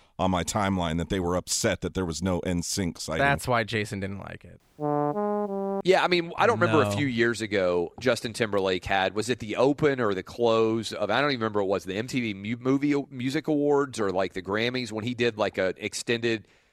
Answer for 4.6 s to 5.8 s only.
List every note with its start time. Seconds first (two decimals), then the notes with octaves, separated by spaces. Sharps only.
4.81 D3
5.15 G#3
5.48 G3